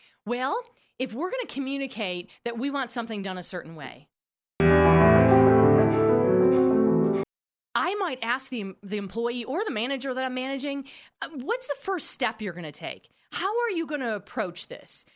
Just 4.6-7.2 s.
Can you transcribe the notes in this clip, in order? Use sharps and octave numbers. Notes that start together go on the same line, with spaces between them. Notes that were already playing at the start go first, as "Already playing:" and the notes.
Already playing: E2 G3
D4
E3
A2
C4
G4
A3
D3
E4
A4
B3
F#3
C4
F#4
A3
E3
G3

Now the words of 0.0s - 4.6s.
Well, if we're going to communicate that we want something done a certain way,